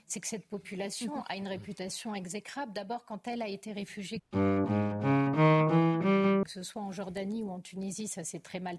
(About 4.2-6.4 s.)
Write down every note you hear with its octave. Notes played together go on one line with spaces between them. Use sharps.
G2
G#2
C#3
D#3
E3
G3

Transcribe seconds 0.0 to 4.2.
c'est que cette population a une réputation exécrable. D'abord, quand elle a été réfugiée,